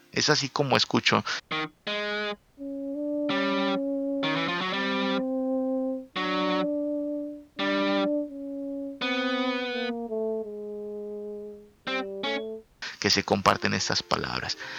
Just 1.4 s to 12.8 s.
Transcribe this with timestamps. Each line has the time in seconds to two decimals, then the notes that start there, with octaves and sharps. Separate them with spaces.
1.52 D#3
1.87 G#3
2.59 C#4
2.95 D4
3.30 G3 C#4
4.24 D#3
4.36 E3
4.48 F3
4.61 F#3
4.73 G3 C4
6.16 F#3 D4
7.59 G3 D4
8.30 C#4
9.02 B3 C4
9.73 A#3
10.09 A3
10.45 G#3
11.87 G3 C4
12.24 A3 C#4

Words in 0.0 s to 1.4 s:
Es así como escucho